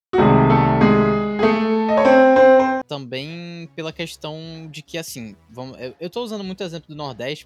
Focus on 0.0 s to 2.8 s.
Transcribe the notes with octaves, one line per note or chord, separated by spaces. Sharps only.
F#4
C2 C3 D#3 G#3 A3 G#4
A3 A4
G#3 G#4
G#4
A3 A4
D#5
C#5
C4 C5
C4 C5
C5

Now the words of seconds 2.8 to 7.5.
Também pela questão de que, assim, vamos, eu, eu tô usando muito exemplo do Nordeste,